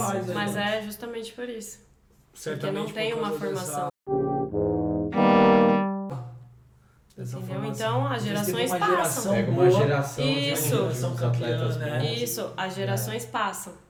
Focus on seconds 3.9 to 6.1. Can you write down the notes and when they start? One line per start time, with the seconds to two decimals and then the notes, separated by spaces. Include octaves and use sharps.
4.08 A#1 C#3 G4
4.52 E2 G#2
5.14 D#3 G3 A#3 B3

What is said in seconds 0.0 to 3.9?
rivais. aí, Mas né? é justamente por isso. Certamente não tem por uma formação.